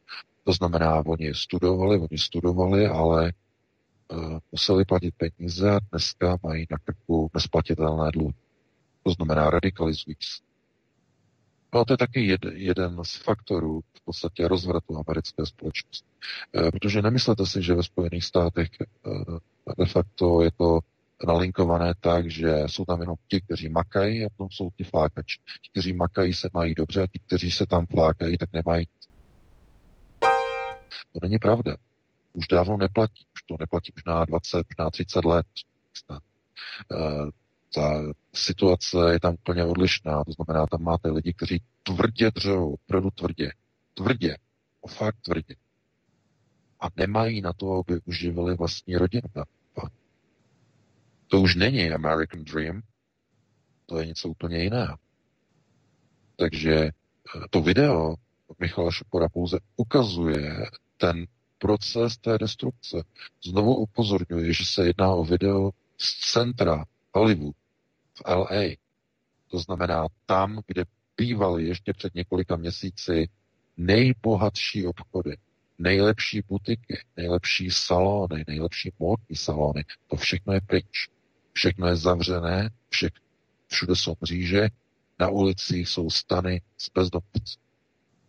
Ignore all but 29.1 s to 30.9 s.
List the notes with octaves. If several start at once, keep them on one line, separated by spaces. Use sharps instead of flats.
A#4 C5 G5 D#6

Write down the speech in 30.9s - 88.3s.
To není pravda. Už dávno neplatí. Už to neplatí na 20, už na 30 let. E, ta situace je tam úplně odlišná. To znamená, tam máte lidi, kteří tvrdě dřou, opravdu tvrdě. Tvrdě. Fakt tvrdě. A nemají na to, aby uživili vlastní rodinu. To už není American Dream, to je něco úplně jiného. Takže eh, to video Michala Šopora pouze ukazuje ten proces té destrukce. Znovu upozorňuji, že se jedná o video z centra Hollywood v LA. To znamená tam, kde bývaly ještě před několika měsíci nejbohatší obchody, nejlepší butiky, nejlepší salony, nejlepší módní salony. To všechno je pryč. Všechno je zavřené, vše, všude jsou mříže, na ulicích jsou stany z bezdomovci.